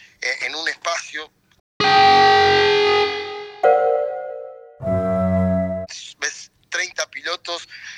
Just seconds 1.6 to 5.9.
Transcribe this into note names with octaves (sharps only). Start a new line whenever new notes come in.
G#4 G5
A#4 C5 D5 F5 F#5
F#2 E5